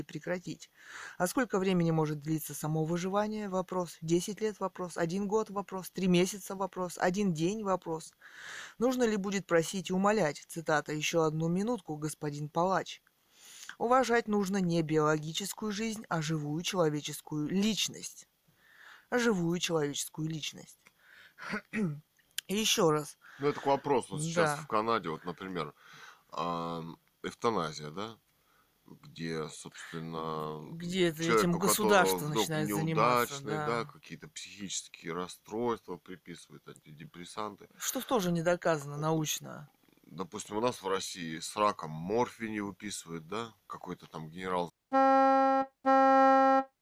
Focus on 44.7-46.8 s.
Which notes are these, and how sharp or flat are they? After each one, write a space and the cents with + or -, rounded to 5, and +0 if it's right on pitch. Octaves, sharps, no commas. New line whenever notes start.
C4 +45
C4 +40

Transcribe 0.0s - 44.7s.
прекратить. А сколько времени может длиться само выживание? Вопрос. 10 лет? Вопрос. Один год? Вопрос. Три месяца? Вопрос. Один день? Вопрос. Нужно ли будет просить и умолять, цитата, еще одну минутку, господин палач. Уважать нужно не биологическую жизнь, а живую человеческую личность. А живую человеческую личность. И еще раз. Ну, это к вопросу. Вот сейчас Да. в Канаде, вот, например, эвтаназия, да, где, собственно, Где это человеку, этим государство начинает заниматься. Да. да, какие-то психические расстройства приписывают, антидепрессанты. Что тоже не доказано научно. Допустим, у нас в России с раком морфий не выписывают, да, какой-то там генерал